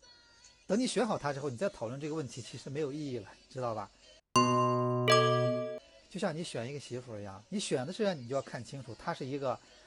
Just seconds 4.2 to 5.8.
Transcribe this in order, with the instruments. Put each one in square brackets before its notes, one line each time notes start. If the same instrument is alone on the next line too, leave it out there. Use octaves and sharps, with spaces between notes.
[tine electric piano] B2 [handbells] C6
[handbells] A4 D#5 D6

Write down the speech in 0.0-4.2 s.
等你选好他之后，你再讨论这个问题，其实没有意义了，知道吧？